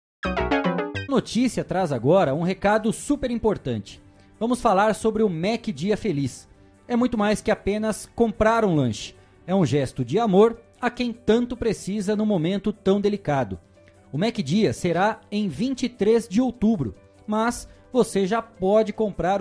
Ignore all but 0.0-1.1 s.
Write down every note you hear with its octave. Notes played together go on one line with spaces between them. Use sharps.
C2 F#3 D#6 G6
B1 G#3 F#4 A#4 E5
C#4 A4 D#5 F5 F#5 G#5
F3 F#3 C4 B4
D4 G#4
G2 G6 A#6 D#7